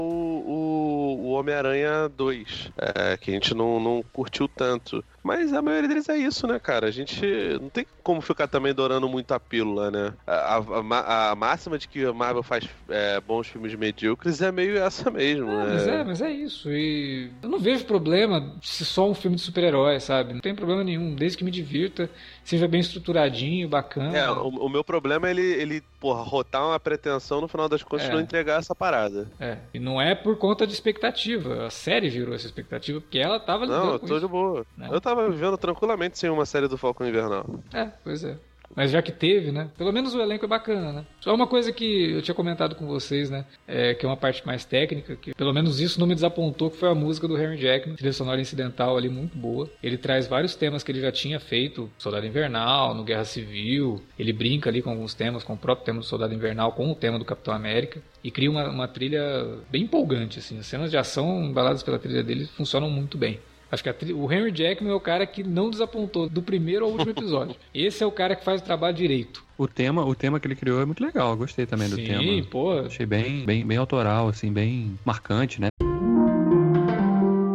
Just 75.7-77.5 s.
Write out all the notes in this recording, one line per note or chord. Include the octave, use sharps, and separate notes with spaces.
D3 F4
A#3
D#4
F3
D#4
D#3 F4
F3
A3
G3
G4